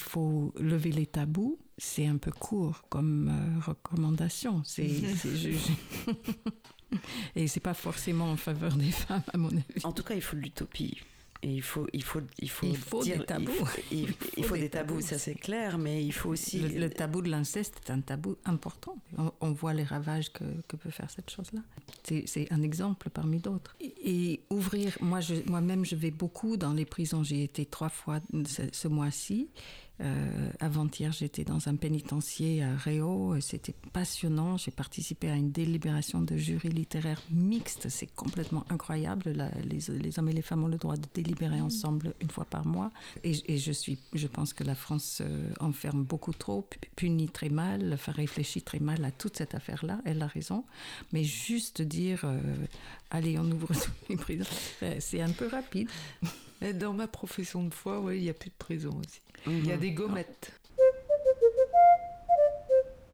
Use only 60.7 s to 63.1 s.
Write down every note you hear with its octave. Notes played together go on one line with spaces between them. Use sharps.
C5
D5
C5
A#4
C5
F5
F5
D5
C5